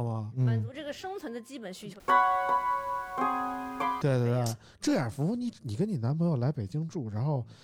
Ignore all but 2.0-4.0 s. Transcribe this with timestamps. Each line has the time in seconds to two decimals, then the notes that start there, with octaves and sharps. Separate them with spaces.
2.08 C#5 F#5 B5
2.49 B5
3.18 C4 G#4
3.80 B5 C6 D6